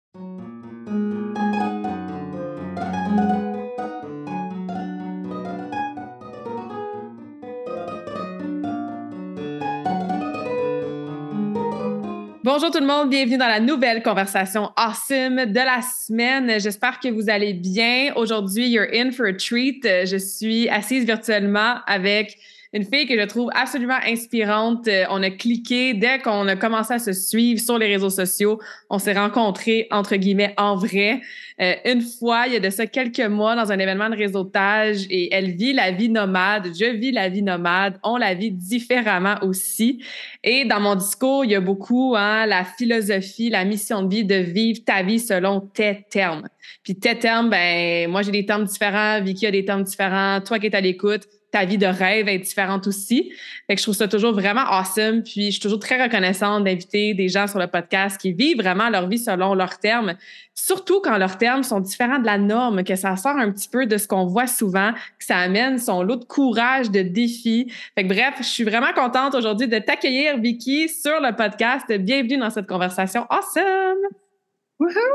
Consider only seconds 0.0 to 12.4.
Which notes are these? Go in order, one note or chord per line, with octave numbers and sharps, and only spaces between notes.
F#3
A#2
A#2
G#3
A#2
G#3 G#5
G#5
D#4 F#5
F#2 F#5
D3
F3
F#2
F5
F#2 F#5
G#5
G#3 G#5
F#5
B3 F#5
B3
D#4 F#5
D3
F#3 G#5
F#3
F5
D4 F#5
F#3
B2
D#5
D4 F5
F#5
B2 G#5
B2 F#5
B3 D#5
D5
A#2 A#4
F#4
B3 G#4
A#2
D4
B3
F3 D#5
F5
F3 D#5
D5
F#3 D#5
D4
A#2 F5
D4
F#3
D3
D3 G#5
F#3 F#5
F5
D4 F#5
D#5
D3 D#5
B4
D3
D3
D#3
G#3
D#3 A#4
D5
G#3 B4
D#4 F4
D#4